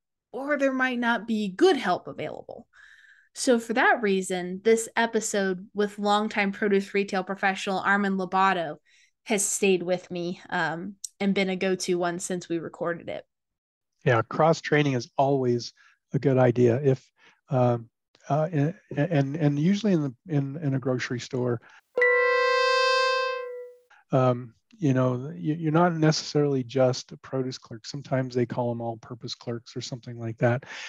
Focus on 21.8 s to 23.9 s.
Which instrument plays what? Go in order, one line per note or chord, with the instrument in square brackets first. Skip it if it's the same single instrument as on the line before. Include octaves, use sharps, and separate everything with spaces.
[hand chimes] B4 B6 [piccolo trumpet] C5